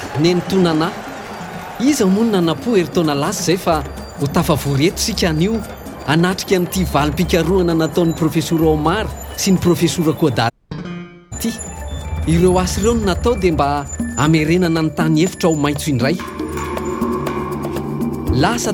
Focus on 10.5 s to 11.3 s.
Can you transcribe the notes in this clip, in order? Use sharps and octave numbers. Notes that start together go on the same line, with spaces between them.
D3
F#3
F3